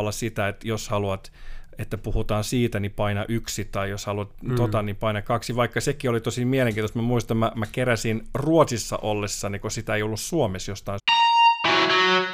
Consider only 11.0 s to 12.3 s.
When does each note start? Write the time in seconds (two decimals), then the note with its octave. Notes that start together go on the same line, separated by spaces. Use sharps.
11.09 A#5
11.65 E3 F#3
11.91 F#3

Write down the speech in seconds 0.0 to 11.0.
olla sitä, että jos haluat että puhutaan siitä, niin paina yksi, tai jos haluat mm. tota, niin paina kaksi, vaikka sekin oli tosi mielenkiintoista. Mä muistan, mä, mä keräsin Ruotsissa ollessa, kun sitä ei ollut Suomessa jostain